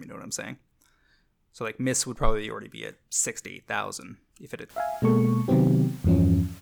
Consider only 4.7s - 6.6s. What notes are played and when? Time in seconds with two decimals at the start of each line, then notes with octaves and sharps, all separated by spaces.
4.76 E5 F5 G#5
5.02 B2 G#3 A#3 A4 C#6
5.48 C3 D#3 F#3 B3 C4 G4
6.04 E2 G2 E3 F3 C#4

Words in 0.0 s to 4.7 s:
You know what I'm saying? So like Miss would probably already be at six to eight thousand if it had